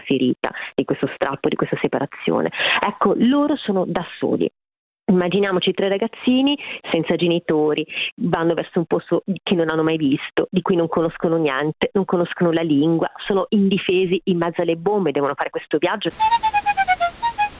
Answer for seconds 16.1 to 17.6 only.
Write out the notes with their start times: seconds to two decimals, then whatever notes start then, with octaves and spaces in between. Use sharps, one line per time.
16.20 A5
16.30 A#5
16.43 A5
16.53 G#5
16.66 G#5
16.77 G5
16.88 F#5
17.00 F5
17.23 A#5
17.38 G#5